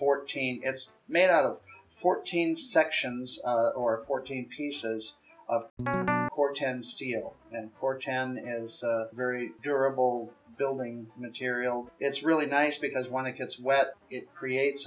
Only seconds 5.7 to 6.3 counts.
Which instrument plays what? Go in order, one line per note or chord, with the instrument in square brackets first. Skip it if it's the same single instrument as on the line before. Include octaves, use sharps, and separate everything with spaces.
[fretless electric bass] B2
[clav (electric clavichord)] C#4
[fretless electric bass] F#3
[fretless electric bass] B2 [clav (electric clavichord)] D4